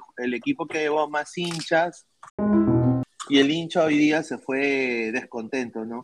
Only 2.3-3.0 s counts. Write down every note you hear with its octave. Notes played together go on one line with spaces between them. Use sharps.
G#3
E4
B2
C4